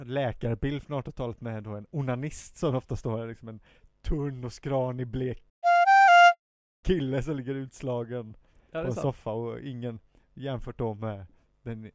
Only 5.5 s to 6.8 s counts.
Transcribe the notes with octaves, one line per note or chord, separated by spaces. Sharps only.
F5
G5
F5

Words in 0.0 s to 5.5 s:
läkarbild från 1800-talet med då en onanist som ofta står här, liksom en tunn och skranig blek